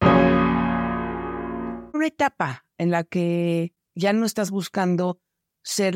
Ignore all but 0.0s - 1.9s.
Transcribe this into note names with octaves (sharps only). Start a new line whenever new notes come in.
A#1 F#2 A#2 C#3 C#5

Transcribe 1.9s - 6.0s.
una etapa en la que ya no estás buscando ser